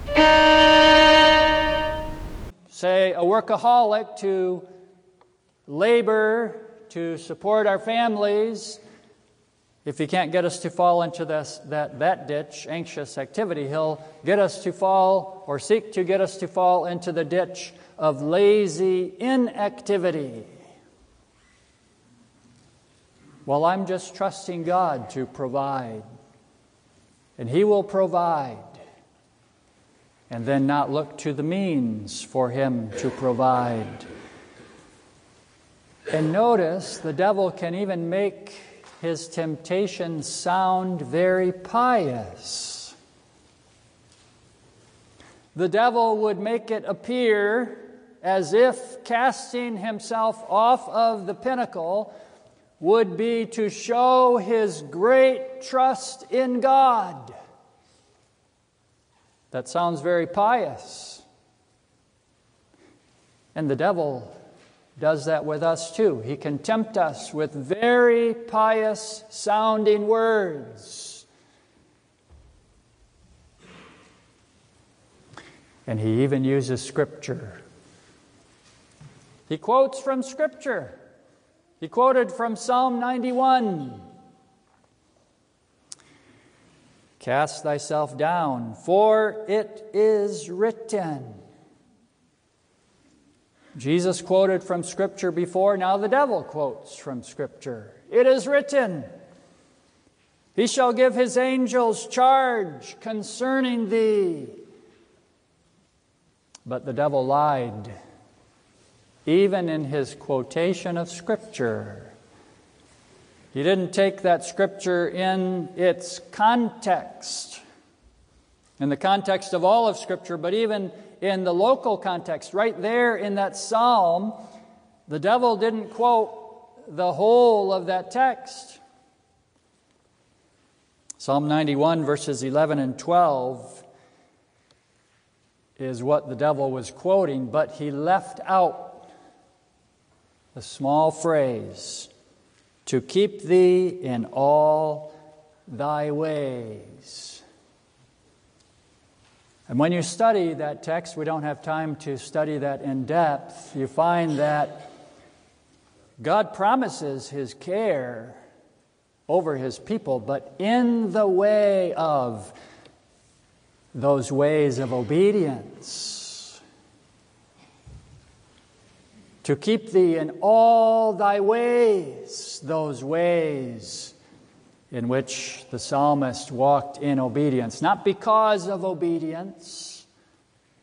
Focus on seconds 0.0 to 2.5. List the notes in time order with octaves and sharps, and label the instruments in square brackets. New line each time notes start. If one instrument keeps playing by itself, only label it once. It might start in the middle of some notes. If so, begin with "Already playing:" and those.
[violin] D#4 D5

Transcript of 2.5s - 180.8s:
say, a workaholic to labor to support our families. If he can't get us to fall into this, that, that ditch, anxious activity, he'll get us to fall or seek to get us to fall into the ditch of lazy inactivity. Well, I'm just trusting God to provide. And He will provide. And then not look to the means for Him to provide. And notice the devil can even make his temptations sound very pious. The devil would make it appear as if casting himself off of the pinnacle would be to show his great trust in God. That sounds very pious. And the devil does that with us too. He can tempt us with very pious sounding words. And he even uses Scripture. He quotes from Scripture. He quoted from Psalm 91 Cast thyself down, for it is written. Jesus quoted from Scripture before, now the devil quotes from Scripture. It is written, He shall give His angels charge concerning thee. But the devil lied, even in his quotation of Scripture. He didn't take that Scripture in its context, in the context of all of Scripture, but even in the local context, right there in that psalm, the devil didn't quote the whole of that text. Psalm 91, verses 11 and 12, is what the devil was quoting, but he left out the small phrase to keep thee in all thy ways. And when you study that text, we don't have time to study that in depth, you find that God promises His care over His people, but in the way of those ways of obedience. To keep thee in all thy ways, those ways in which the psalmist walked in obedience, not because of obedience,